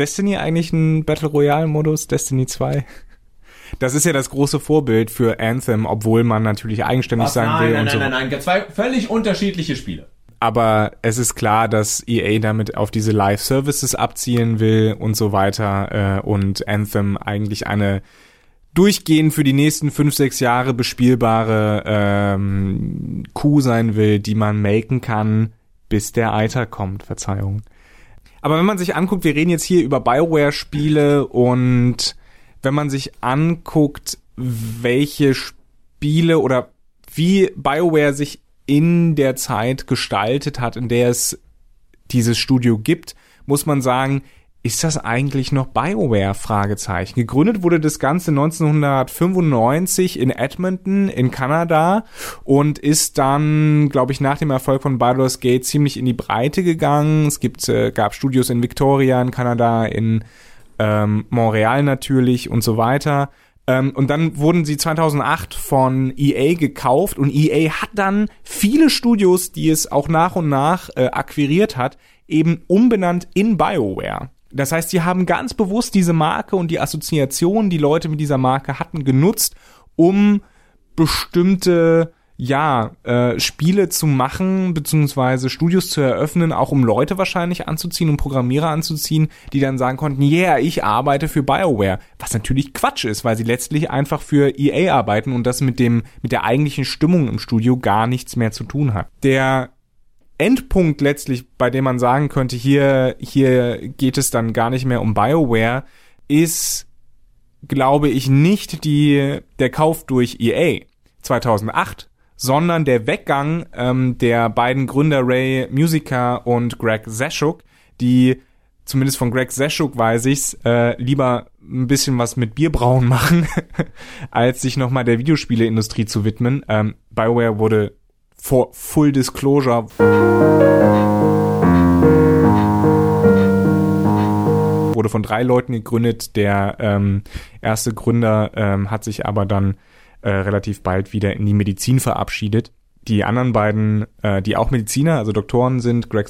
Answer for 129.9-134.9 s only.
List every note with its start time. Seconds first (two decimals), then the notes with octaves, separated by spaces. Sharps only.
129.99 G#2 A#4
130.20 F4
130.41 D#3 D#4
130.60 C#5
130.81 G#2 C5
131.21 D#3
131.62 F2
132.02 D#3
132.43 G#2
132.84 D#3
133.23 G2 A#4
133.65 D#3
134.05 G#2
134.46 D#3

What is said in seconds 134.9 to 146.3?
wurde von drei Leuten gegründet. Der ähm, erste Gründer ähm, hat sich aber dann äh, relativ bald wieder in die Medizin verabschiedet. Die anderen beiden, äh, die auch Mediziner, also Doktoren sind, Greg